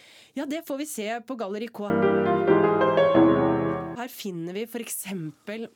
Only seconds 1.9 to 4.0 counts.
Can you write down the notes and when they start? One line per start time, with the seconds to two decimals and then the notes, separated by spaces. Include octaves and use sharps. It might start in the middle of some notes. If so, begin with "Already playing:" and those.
Already playing: G2 E3 G3 A#3
2.02 G4
2.26 F4
2.47 G#2 E3 G#3 G4
2.64 G#4
2.81 C5
2.97 C#5
3.14 E2 C3 E3 G#3 C#5